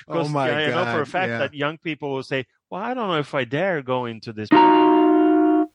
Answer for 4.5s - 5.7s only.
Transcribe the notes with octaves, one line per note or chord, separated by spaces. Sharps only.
D#4 F4 F#4 A#5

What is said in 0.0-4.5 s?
Oh my I know for a fact yeah. that young people will say, well, I don't know if I dare go into this